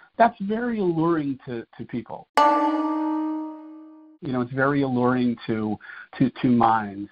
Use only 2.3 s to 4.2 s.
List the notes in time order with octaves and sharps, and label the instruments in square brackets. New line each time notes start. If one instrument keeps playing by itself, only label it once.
[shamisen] D4 [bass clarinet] D#4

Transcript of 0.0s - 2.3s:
That's very alluring to, to people.